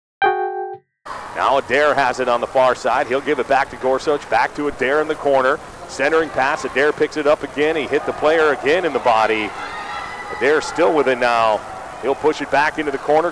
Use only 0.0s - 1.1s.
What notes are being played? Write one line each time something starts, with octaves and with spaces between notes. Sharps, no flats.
F#4 G#4 G5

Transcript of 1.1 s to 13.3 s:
Now Adair has it on the far side. He'll give it back to Gorsuch. Back to Adair in the corner. Centering pass. Adair picks it up again. He hit the player again in the body. Adair still with it now. He'll push it back into the corner.